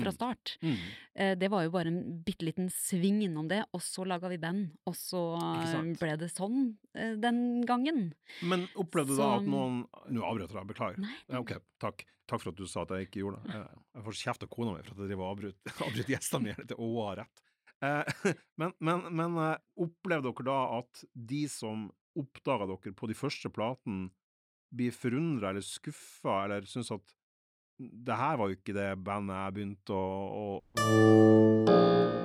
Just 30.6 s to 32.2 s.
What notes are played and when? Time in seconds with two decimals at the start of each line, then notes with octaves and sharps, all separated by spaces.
30.77 A2 D5
31.67 A#1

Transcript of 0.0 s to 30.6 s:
fra start. Mm. Eh, det var jo bare en bitte liten sving innom det, og så laga vi band, og så eh, ble det sånn den gangen. Men opplevde du da at noen Nå avbrøt jeg deg, beklager. Nei, Ja, ok, takk. Takk for at du sa at jeg ikke gjorde det. Jeg- får kjeft av kona mi for at jeg driver og avbryter avbryt gjestene mine til å ha rett. Men men, men opplevde dere da at de som oppdaga dere på de første platene, blir forundra eller skuffa, eller syns at det her var jo ikke det bandet jeg begynte å, å,